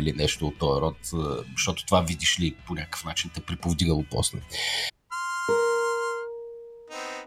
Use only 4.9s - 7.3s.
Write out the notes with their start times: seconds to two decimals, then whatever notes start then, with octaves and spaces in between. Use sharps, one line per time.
5.12 C6 F6
5.49 A#4
6.90 B3 C4 D#4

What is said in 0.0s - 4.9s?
или нещо от този род, защото това видиш ли по някакъв начин те приповдигало после.